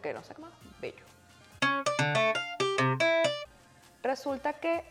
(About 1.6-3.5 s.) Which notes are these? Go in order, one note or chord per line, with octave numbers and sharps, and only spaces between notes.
C#4
D5
D3
A3
F5
G4
C3
E4
D5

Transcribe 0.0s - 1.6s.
qué, no sé qué más, bello.